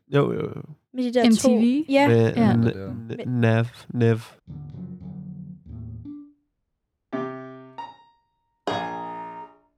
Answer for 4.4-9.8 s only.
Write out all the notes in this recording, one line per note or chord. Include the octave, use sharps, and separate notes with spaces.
D#1 G#1 D3
F#2 C#3 F3 F#3
F2 D3 F#3
D#2 A2
D4
C3 G4
A#5
A#1 G#4 F5 A#5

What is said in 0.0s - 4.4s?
Jo, jo, jo. Med de der MTV? to... Ja, Med Ja. N- Nav, Nev,